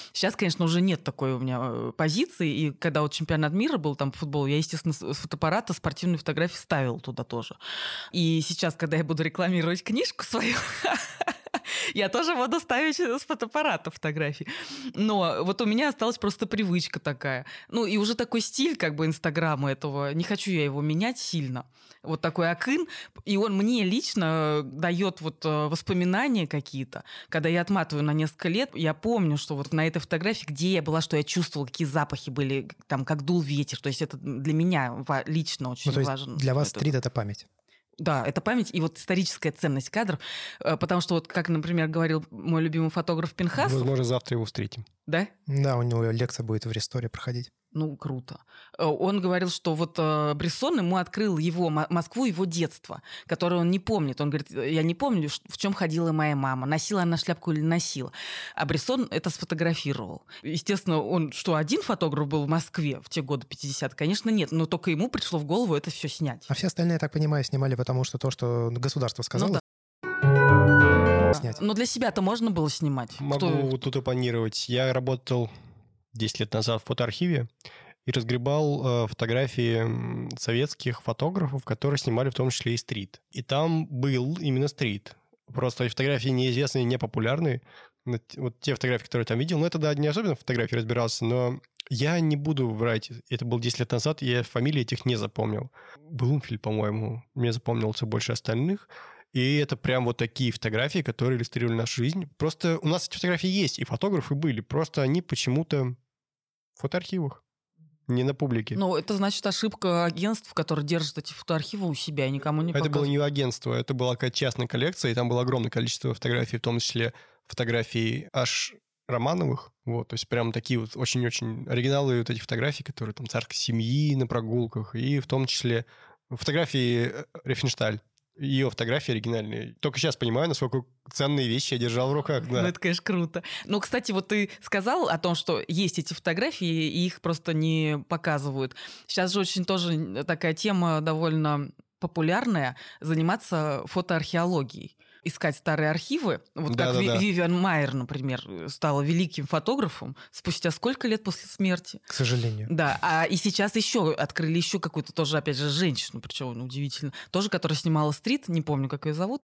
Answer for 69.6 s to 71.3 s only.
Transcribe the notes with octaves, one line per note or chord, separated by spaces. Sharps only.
F#4
C#3
B4
G2
F#6
F2
A#3
C5
G#3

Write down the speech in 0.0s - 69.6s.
Сейчас, конечно, уже нет такой у меня э, позиции, и когда вот чемпионат мира был там по футболу, я, естественно, с фотоаппарата спортивные фотографии ставила туда тоже. И сейчас, когда я буду рекламировать книжку свою, я тоже буду ставить с фотоаппарата фотографии. Но вот у меня осталась просто привычка такая. Ну, и уже такой стиль как бы Инстаграма этого. Не хочу я его менять сильно. Вот такой акын. И он мне лично дает вот э, воспоминания какие-то. Когда я отматываю на несколько лет, я помню, что вот на этой фотографии, где я была, что я чувствовала, какие запахи были, там, как дул ветер. То есть это для меня лично очень Ну, важно. для вас стрит— это память. Да, это память и вот историческая ценность кадров, э, потому что вот, как, например, говорил мой любимый фотограф Пинхас, Возможно, завтра его встретим. да, Да, у него лекция будет в ресторе проходить. Ну, круто. Э, Он говорил, что вот э, Брессон ему открыл его Мо- Москву, его детство, которое он не помнит. Он говорит, я не помню, в чем ходила моя мама, носила она шляпку или носила. А Брессон это сфотографировал. Естественно, он что, один фотограф был в Москве в те годы 50 Конечно, нет, но только ему пришло в голову это все снять. А все остальные, я так понимаю, снимали потому, что то, что государство сказало ну да.